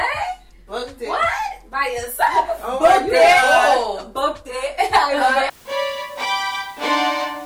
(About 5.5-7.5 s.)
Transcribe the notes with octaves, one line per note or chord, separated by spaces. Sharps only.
C#5 D5 B5
G5 B5 D6
D4 D#4 D5 F#5 C6